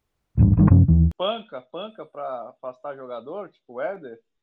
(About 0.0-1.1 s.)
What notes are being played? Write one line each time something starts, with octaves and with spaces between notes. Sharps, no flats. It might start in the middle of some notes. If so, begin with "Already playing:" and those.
D#1 A1 G2
G1 D#3 G3
F#2 C3 F3 C#4
D#2 E3